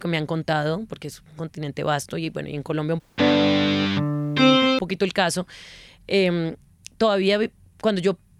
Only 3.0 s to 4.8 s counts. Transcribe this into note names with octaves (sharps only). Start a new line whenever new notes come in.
G2 D3 B3 D4
D3
C4 C5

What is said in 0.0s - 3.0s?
que me han contado, porque es un continente vasto y bueno, y en Colombia un